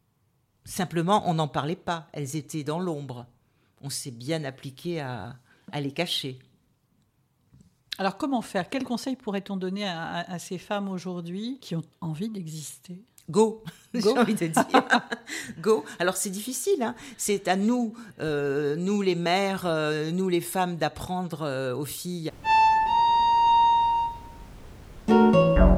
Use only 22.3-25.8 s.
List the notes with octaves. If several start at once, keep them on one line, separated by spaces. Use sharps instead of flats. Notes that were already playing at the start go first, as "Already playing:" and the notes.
A5
A#5
A3 D4 F#4 A#4
E3 C#5
F#1 C2 F#3 D4 E5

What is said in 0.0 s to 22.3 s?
Simplement, on n'en parlait pas. Elles étaient dans l'ombre. On s'est bien appliqué à, les cacher. Alors comment faire? Quel conseil pourrait-on donner à, ces femmes aujourd'hui qui ont envie d'exister? Go, j'ai envie de dire. Go. Alors c'est difficile, hein. c'est à nous, euh, nous les mères, euh, nous les femmes, d'apprendre euh, aux filles